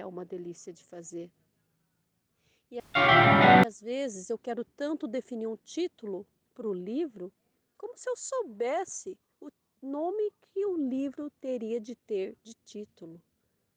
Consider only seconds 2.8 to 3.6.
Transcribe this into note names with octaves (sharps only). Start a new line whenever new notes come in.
F4 G4 C#5 F5
D#2 A#2 E5 G5
G#2 C#3 G3
F#3 B3 D#4 G4 A4 F#5